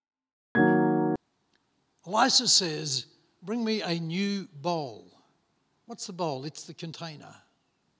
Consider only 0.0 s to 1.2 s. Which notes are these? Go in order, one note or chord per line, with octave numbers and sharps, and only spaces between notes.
D#3 F#3 A#3 G#6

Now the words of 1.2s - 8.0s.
Elisha says, Bring me a new bowl. What's the bowl? It's the container.